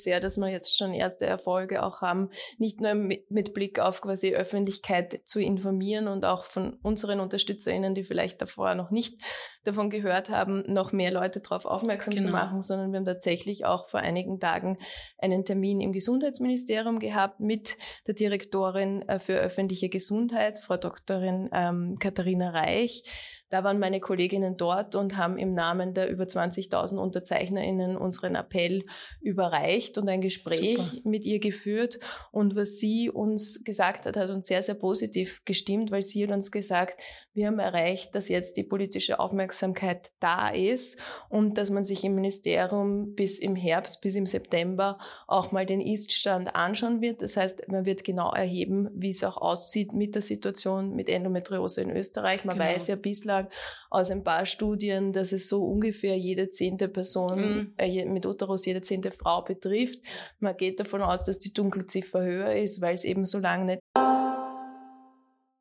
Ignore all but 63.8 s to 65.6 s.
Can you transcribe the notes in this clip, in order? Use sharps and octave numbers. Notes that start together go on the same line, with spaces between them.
C4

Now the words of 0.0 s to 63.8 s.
sehr, dass wir jetzt schon erste Erfolge auch haben, nicht nur mit Blick auf quasi Öffentlichkeit zu informieren und auch von unseren UnterstützerInnen, die vielleicht davor noch nicht davon gehört haben, noch mehr Leute darauf aufmerksam genau. zu machen, sondern wir haben tatsächlich auch vor einigen Tagen einen Termin im Gesundheitsministerium gehabt mit der Direktorin äh, für öffentliche Gesundheit, Frau Doktorin ähm, Katharina Reich. Da waren meine Kolleginnen dort und haben im Namen der über 20.000 UnterzeichnerInnen unseren Appell überreicht und ein Gespräch Super. mit ihr geführt. Und was sie uns gesagt hat, hat uns sehr, sehr positiv gestimmt, weil sie hat uns gesagt, wir haben erreicht, dass jetzt die politische Aufmerksamkeit da ist und dass man sich im Ministerium bis im Herbst, bis im September auch mal den Ist-Stand anschauen wird. Das heißt, man wird genau erheben, wie es auch aussieht mit der Situation mit Endometriose in Österreich. Man genau. weiß ja bislang aus ein paar Studien, dass es so ungefähr jede zehnte Person mhm. äh, mit Uterus, jede zehnte Frau betrifft. Man geht davon aus, dass die Dunkelziffer höher ist, weil es eben so lange nicht